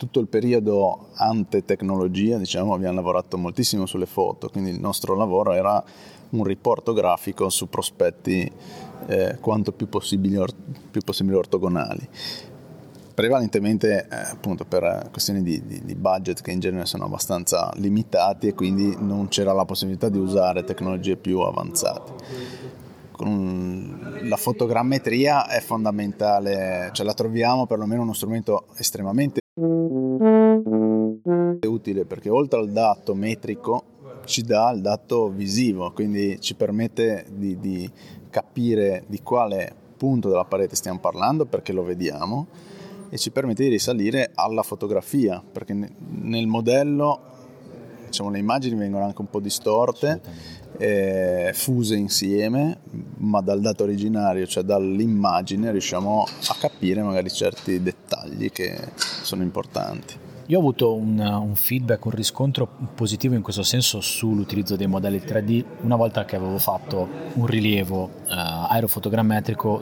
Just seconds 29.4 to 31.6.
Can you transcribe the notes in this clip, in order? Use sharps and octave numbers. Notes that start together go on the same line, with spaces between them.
E3
C3
A3
A2
F3